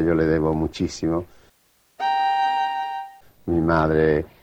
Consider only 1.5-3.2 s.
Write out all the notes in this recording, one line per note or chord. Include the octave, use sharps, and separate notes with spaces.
G5 A#5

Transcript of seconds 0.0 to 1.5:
Yo le debo muchísimo.